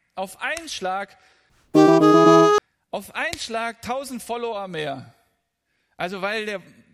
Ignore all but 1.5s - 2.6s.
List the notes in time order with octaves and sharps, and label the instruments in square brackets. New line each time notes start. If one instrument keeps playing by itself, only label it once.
[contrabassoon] D#3 [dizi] G4
[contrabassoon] E3
[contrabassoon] D#3 [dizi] G#4
[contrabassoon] E3
E3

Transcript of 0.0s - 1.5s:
auf einen Schlag,